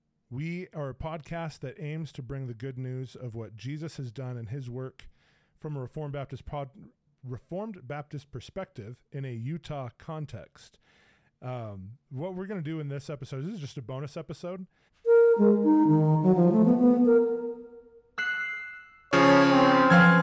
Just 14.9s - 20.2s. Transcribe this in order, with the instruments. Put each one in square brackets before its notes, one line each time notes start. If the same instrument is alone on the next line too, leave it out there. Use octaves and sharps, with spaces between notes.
[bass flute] A#4
G#3
D#4
D#3
F#3
F3
A3
B3
B3
A#4
[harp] E6 F#6 C7
[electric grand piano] C#3 F3 C#4 [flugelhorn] C#5
[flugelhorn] C4
[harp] F3 C#4 B4 [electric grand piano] F5 F6 G#6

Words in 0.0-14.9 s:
We are a podcast that aims to bring the good news of what Jesus has done in his work from a Reformed Baptist pod, Reformed Baptist perspective in a Utah context. Um, what we're going to do in this episode this is just a bonus episode.